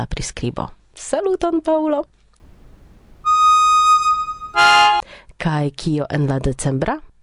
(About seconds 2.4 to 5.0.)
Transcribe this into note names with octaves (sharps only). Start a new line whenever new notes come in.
D#6
F4 G#4 F6